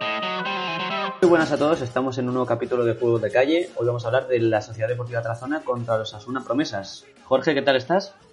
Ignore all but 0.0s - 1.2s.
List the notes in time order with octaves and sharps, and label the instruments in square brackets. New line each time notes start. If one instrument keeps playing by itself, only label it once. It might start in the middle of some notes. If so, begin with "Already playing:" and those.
[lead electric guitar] A2 [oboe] D#5
[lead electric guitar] F#3
[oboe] B4
[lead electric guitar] G3 [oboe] C5
[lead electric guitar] F#3
E3
F#3
[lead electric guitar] G3 [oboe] E5
[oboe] D#5
C5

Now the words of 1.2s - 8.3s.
Muy buenas a todos, estamos en un nuevo capítulo de Fútbol de Calle. Hoy vamos a hablar de la Sociedad Deportiva Tarazona contra los Asuna Promesas. Jorge, ¿qué tal estás?